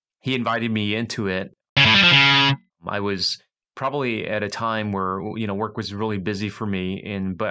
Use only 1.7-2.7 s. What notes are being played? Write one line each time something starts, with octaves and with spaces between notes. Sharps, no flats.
C#3
A2
G3
F3
C#3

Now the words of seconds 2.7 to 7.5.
I was probably at a time where you know work was really busy for me and but